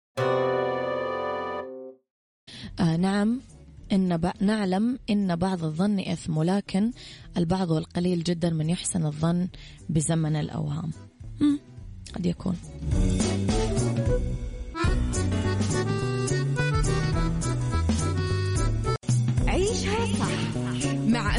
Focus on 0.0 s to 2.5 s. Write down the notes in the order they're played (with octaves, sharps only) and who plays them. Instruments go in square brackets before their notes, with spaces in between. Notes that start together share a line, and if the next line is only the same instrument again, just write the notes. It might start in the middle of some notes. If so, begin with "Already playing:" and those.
[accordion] F2 B3 D5 [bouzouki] C3 F#4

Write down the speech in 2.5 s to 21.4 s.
آه نعم إن ب... نعلم إن بعض الظن إثم ولكن البعض والقليل جدا من يحسن الظن بزمن الأوهام. قد يكون. عيشها صح مع